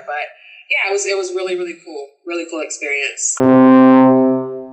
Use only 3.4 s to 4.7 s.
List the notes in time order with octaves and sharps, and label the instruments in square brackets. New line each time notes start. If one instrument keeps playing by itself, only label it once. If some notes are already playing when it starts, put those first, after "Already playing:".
Already playing: [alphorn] C3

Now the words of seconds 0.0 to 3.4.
But yeah, it was it was really really cool, really cool experience.